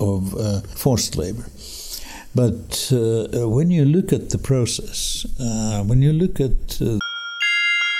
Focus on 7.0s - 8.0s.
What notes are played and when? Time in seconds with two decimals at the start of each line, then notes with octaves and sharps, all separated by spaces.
7.01 F6
7.41 G#6 C7 F7
7.81 F6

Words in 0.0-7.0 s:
of uh, forced labor. But uh, when you look at the process, uh, when you look at uh,